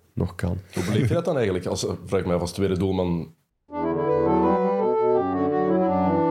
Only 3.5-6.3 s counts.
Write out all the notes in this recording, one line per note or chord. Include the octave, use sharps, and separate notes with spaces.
E2 D4
E4
D3
E4
E2 B4
F#3 A4
G3 B4
G3
B2 A4
B2
F#2 G4
D3 F#4
F#2 F#4
F#3 E4
E4
F#2 D4
E3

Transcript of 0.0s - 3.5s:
nog kan. Hoe beleef je dat dan eigenlijk? Als, vraag ik mij af als tweede doelman